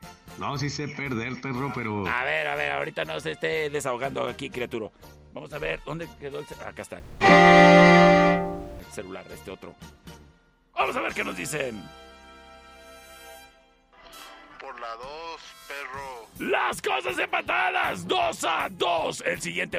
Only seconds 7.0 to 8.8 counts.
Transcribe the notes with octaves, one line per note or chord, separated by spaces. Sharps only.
F3 D4 G4